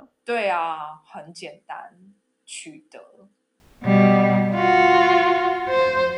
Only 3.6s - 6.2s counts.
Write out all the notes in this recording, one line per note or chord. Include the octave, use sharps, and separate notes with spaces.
B2 G3
F4 F#4
C5